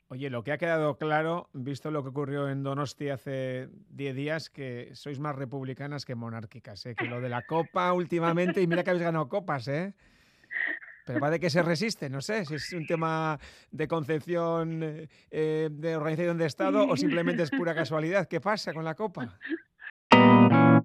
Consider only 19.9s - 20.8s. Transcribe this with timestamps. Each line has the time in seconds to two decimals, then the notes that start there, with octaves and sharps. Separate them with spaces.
20.12 A#2 G3 B3 B4 D#5 A#5
20.50 A#2 E3 C#4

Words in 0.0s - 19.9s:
Oye, lo que ha quedado claro, visto lo que ocurrió en Donosti hace 10 días, que sois más republicanas que monárquicas, ¿eh? que lo de la copa últimamente, y mira que habéis ganado copas, ¿eh? Pero de que se resiste, no sé si es un tema de concepción eh, de organización de Estado o simplemente es pura casualidad. ¿Qué pasa con la copa?